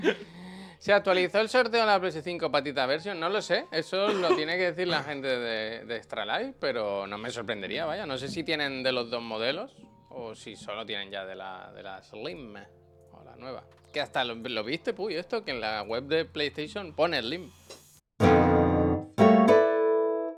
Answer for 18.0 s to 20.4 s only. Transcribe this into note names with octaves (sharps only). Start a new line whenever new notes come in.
F2 G#2 B2 D3 D#3
G3 A3 A#3 F#4 C#5
E4 A4 B4 D5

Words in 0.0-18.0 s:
¿Se actualizó el sorteo de la PS5 Patita Version? No lo sé, eso lo tiene que decir la gente de, de Extra Life, pero no me sorprendería, vaya. No sé si tienen de los dos modelos o si solo tienen ya de la, de la Slim la nueva. Que hasta lo, lo viste, puy, esto, que en la web de PlayStation pone Slim.